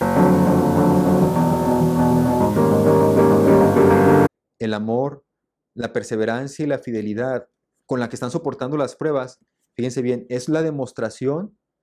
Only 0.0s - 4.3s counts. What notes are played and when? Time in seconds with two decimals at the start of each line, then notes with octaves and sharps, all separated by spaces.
0.01 F#1
0.16 F2 D3 F#3
0.31 F#1
0.46 F2 D3 F#3
0.61 F#1
0.76 F2 D3 F#3
0.91 F#1
1.06 F2 D3 F#3
1.21 E1
1.36 E2 B2
1.50 E1
1.65 E2 B2
1.81 E1
1.96 E2 B2
2.11 E1
2.25 E2 B2
2.40 G#2
2.56 D#3 G3 A#3 C#4
2.71 G#2
2.85 D#3 G3 A#3 C#4
3.00 G#2
3.16 D#3 G3 A#3 C#4
3.31 G#2
3.46 D#3 G3 A#3 C#4
3.60 G1
3.76 F#2 D3 G3 A#3
3.90 G1
4.05 D3 G3 A#3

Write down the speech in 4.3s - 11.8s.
el amor, la perseverancia y la fidelidad con la que están soportando las pruebas Fíjense bien, es la demostración